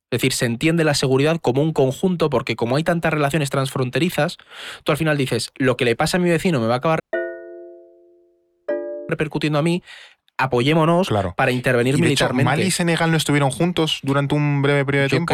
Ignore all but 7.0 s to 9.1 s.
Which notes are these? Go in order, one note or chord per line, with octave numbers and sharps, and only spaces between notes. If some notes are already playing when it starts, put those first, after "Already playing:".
F4 A4 C5 E5
D4 F4 A4 D5